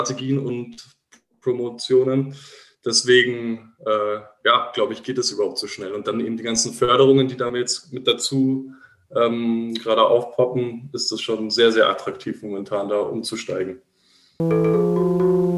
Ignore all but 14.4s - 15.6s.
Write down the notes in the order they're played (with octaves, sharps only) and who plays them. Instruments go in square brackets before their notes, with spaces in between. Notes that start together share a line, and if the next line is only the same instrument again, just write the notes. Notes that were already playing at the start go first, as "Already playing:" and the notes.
Already playing: [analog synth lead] E3
[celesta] A4
A4
[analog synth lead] F3 [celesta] G#4
[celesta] F#4
F#4